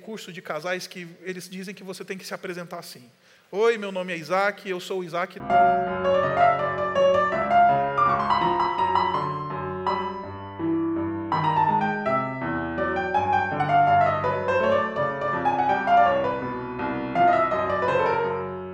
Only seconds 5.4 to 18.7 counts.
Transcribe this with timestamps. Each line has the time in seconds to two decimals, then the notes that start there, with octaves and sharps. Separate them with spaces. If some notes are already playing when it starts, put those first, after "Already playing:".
Already playing: C#2 C3
5.50 F#3 F5
5.87 F#2
6.04 C#5
6.14 D5
6.23 C#3 D#5
6.37 F5
6.40 E5
6.59 F#2 D5
6.78 D5
6.95 F#3 C#5
7.14 D5
7.32 C#2 E5
7.51 F5
7.69 C#3
7.98 D6
8.05 C#2 C#6
8.19 C6
8.30 B5
8.41 F3 A#5
8.60 B5
8.78 F#2 A#5
8.95 B5
9.14 D3 C6
9.50 F#2
9.87 G3 B5
10.23 G2
10.59 E3
10.96 G2
11.32 D#3 B5
11.44 A#5
11.56 A5
11.68 G#3
11.81 G5
12.06 C3 E5
12.41 E2
12.78 F#3 D5
12.96 G5
13.14 G2 G#5
13.33 G5
13.51 D3
13.60 F#5
13.69 F5
13.87 G2 F5
14.01 E5
14.06 D#5
14.24 F#3 B4
14.48 C5
14.60 A3 C#5
14.72 D5
14.96 C#3 D5
15.21 D5
15.33 F2
15.45 G#5
15.59 F#5
15.69 G3 G5
15.87 F5
15.97 D5
16.06 C2 C#5
16.24 B4
16.42 B2
16.79 C2
17.15 F3 F5
17.28 D#5
17.33 E5
17.51 F#2 D#5
17.70 D5
17.82 B4
17.88 C#3 C5
17.99 A4
18.06 A#4
18.24 F#2